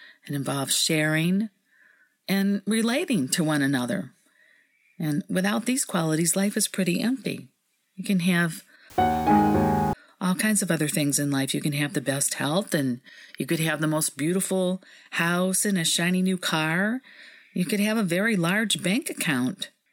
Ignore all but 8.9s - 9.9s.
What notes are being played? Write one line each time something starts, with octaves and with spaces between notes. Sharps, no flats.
D#2 F#5
D#3 G#3 G#5
D#2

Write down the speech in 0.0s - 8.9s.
it involves sharing and relating to one another. And without these qualities, life is pretty empty. You can have